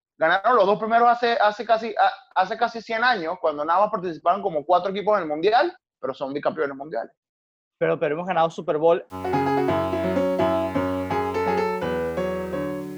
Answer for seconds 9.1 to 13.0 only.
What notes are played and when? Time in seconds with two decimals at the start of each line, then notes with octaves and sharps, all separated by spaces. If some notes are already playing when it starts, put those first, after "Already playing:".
Already playing: F#2
9.24 F#4
9.33 C#3 G#4
9.46 G#4
9.57 F#4
9.68 F#2 E4
9.92 E4
10.04 F#3
10.16 C#4
10.39 F#2 E4
10.75 F#2 C#4
11.10 F#2 G#4
11.34 A4
11.46 F#3 G#4
11.57 A4
11.81 E2 B4
12.17 F#3 C#5
12.53 D3 C#5